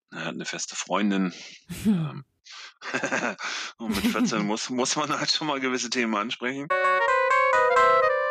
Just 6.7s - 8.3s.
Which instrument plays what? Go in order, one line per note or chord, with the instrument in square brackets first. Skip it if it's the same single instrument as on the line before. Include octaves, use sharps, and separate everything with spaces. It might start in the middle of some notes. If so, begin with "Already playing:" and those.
Already playing: [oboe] F#4 [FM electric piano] C#5 D5
[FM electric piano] C#5
[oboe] A#4
[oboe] B4 [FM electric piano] C5
[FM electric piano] C5 [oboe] C#5
[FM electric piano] B4 [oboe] D#5
[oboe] F5
[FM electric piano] C5 [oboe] E5
[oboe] D#5
D5